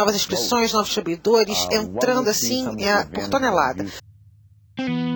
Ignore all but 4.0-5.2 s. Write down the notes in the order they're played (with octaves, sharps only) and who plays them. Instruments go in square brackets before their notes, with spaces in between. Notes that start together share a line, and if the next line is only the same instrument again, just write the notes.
[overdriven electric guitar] C4
[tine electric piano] E3 [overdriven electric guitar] B3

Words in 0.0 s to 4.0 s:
novas inscrições, novos distribuidores, entrando assim por tonelada.